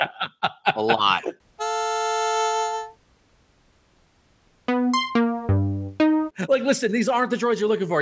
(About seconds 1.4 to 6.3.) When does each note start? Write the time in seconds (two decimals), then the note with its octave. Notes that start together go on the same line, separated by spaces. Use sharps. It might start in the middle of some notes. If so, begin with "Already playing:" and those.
1.61 A4 F5
4.68 B3
4.93 C6
5.15 A#3
5.49 G2
6.00 D#4